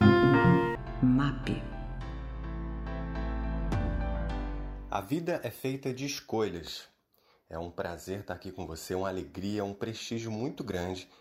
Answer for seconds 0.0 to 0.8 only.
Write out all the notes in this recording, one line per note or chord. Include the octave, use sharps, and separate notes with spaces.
G#2 C3 F4
A#2 C#3
A#3
C#3 F3